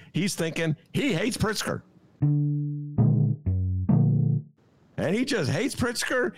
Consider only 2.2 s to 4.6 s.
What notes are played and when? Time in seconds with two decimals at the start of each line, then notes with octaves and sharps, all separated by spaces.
2.22 D3
2.98 A#2 D3 D#3 G#3
3.46 F#2
3.89 A#2 D3 F3 A3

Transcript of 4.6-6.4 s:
And he just hates Pritzker.